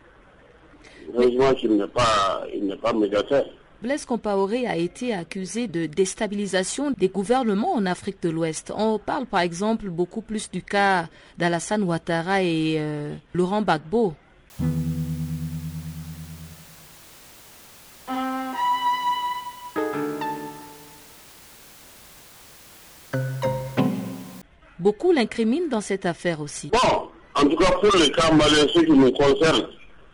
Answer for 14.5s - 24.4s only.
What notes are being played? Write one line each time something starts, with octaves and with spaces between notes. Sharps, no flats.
E2 D#3 E3 B3
C4
B5
D#4 F#4 G#4 A4
D3 D#3 A3
A5
C3 F#6
G#1 C3 C5 A#5
A#2 D3 F#3 G#3 B3 C4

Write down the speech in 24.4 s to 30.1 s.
Beaucoup l'incriminent dans cette affaire aussi. Bon, en tout cas pour le cas malien, ce qui nous concerne,